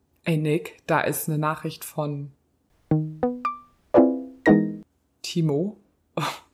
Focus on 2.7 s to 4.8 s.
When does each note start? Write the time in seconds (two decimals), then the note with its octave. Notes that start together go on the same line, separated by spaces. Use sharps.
2.91 D#3
3.23 B3
3.45 D6
3.94 C4 E4 F4 G#4 B4 D5
4.46 E3 G#3 B3 D#4 A#4 A#6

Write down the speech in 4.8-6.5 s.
Timo. Oh,